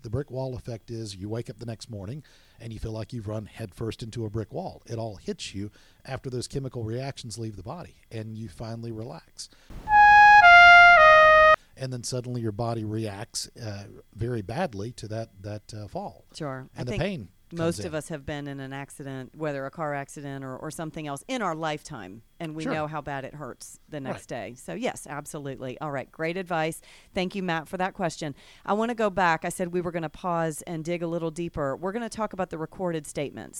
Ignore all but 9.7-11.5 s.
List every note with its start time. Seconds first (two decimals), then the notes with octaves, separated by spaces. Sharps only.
9.90 G#5
10.43 F5
10.97 D#5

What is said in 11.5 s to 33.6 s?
And then suddenly your body reacts uh, very badly to that, that uh, fall. Sure. I And the think pain. Most of us have been in an accident, whether a car accident or, or something else, in our lifetime, and we Sure. know how bad it hurts the next Right. day. So, yes, absolutely. All right, great advice. Thank you, Matt, for that question. I want to go back. I said we were going to pause and dig a little deeper. We're going to talk about the recorded statements.